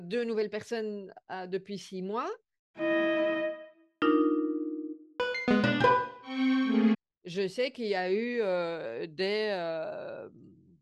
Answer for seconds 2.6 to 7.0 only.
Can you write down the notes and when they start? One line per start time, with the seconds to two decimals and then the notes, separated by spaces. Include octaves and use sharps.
2.79 E4 D#5
4.02 D4 D#4 F4 A#4
5.20 B4
5.35 C7
5.48 G#3 B3
5.64 D4
5.80 G4 B4
6.21 C4 G5 C#6
6.63 A3 A#3 G#4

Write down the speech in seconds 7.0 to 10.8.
je sais qu'il y a eu des